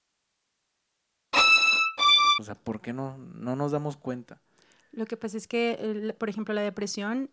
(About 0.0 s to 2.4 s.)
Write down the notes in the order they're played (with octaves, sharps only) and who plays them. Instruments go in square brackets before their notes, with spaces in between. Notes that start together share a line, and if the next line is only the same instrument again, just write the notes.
[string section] E6
D6